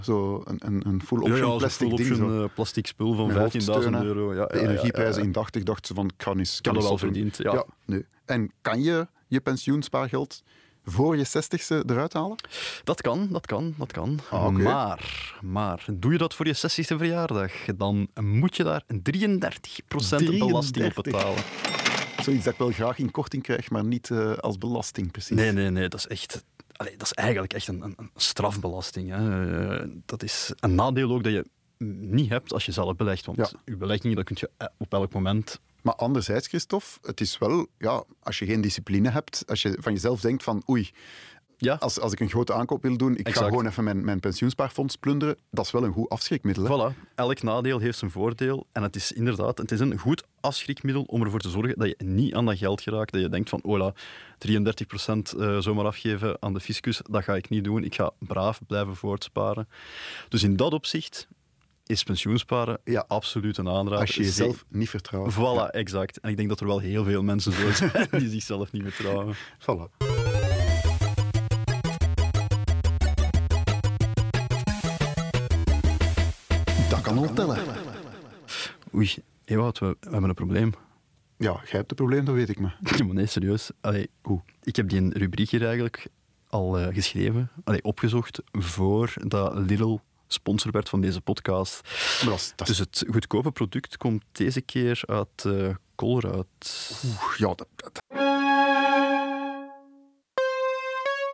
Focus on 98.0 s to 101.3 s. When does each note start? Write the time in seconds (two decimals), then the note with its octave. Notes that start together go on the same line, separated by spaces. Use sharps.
98.16 C#4 G#5
100.38 C5
101.06 C#5